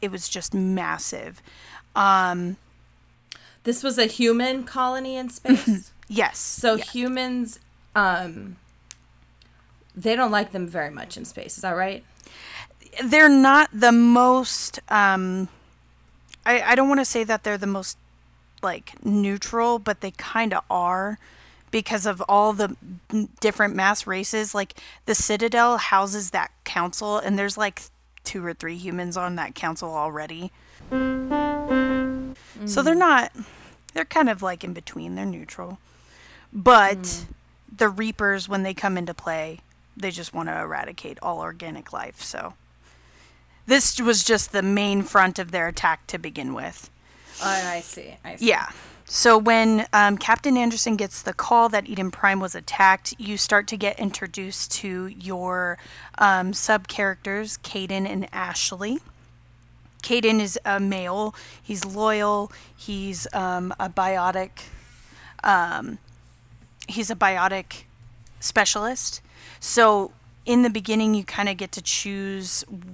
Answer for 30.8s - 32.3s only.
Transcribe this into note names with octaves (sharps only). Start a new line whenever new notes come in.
C4
D4
C4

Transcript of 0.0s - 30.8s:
It was just massive. Um, This was a human colony in space. yes. so humans, um, they don't like them very much in space. Is that right? they're not the most. Um, I I don't want to say that they're the most like neutral, but they kind of are because of all the different mass races. Like the Citadel houses that council, and there's like two or three humans on that council already.